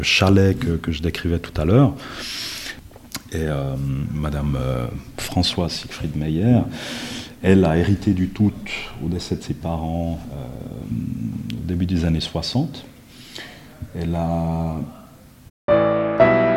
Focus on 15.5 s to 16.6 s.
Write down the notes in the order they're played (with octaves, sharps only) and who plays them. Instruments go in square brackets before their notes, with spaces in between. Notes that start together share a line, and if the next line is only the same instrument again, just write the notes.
[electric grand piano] A1 A2 E3 [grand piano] D5
[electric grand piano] B1 B2 G3 E4 [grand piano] E5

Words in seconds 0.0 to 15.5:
chalet que, je décrivais tout à l'heure. Et Madame Françoise Siegfried Meyer, elle a hérité du tout au décès de ses parents euh, début des années 60. Elle a